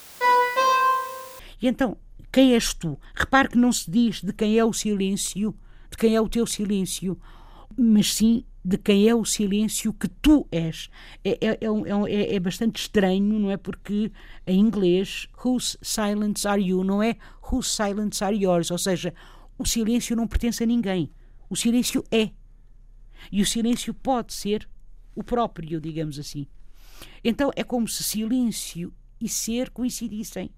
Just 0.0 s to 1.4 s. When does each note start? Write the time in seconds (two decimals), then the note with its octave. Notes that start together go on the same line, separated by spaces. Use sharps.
0.21 B4
0.57 C5